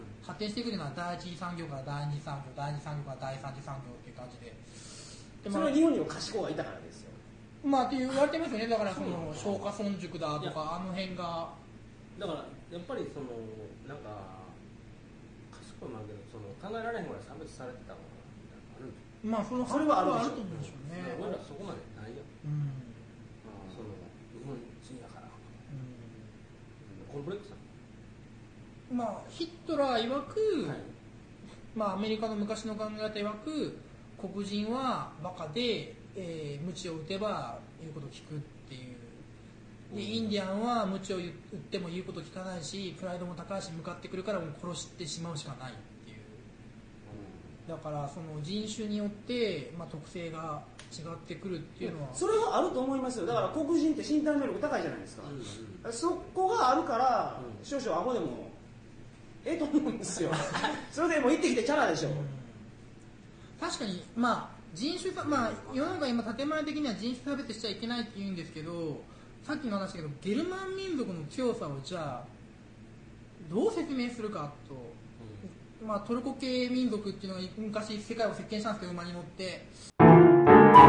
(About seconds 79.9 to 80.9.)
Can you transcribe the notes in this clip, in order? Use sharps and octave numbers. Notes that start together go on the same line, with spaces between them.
A#2 D3 E3
F4
D3 G#3 A#3
D#2 C#3 B5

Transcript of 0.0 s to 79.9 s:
発展していくのは第一次産業から第二次産業第二次産業から第三次産業っていう感じで。でそれは日本にも賢いがいたからですよ。まあって言われてますよね。だからそのの松下村塾だとかあの辺が。だからやっぱりそのなんか賢いもあるけどその考えられへんぐらい差別されてたのかなみたいなのあるまあそのそれはあるでしょあると思うんですよね、俺らそこまでないよう。んその日本人やからコンプレックスなまあヒットラー曰く、はい。まあ、アメリカの昔の考え方曰く黒人はバカで、えー、鞭を打てば言うことを聞くっていう。でインディアンは鞭を打っても言うこと聞かないしプライドも高いし向かってくるからもう殺してしまうしかないっていう。だからその人種によって、まあ、特性が違ってくるっていうのは。それはあると思いますよ。だから黒人って身体能力高いじゃないですか、うんうん。そこがあるから、うん。少々アホでもええと思うんですよ。それでもう行ってきてチャラでしょ、確かに、まあ、人種差、まあ、世の中今建前的には人種差別しちゃいけないって言うんですけどさっきの話だけどゲルマン民族の強さをじゃあどう説明するかと、まあ、トルコ系民族っていうのが昔世界を席巻したんですけど馬に乗って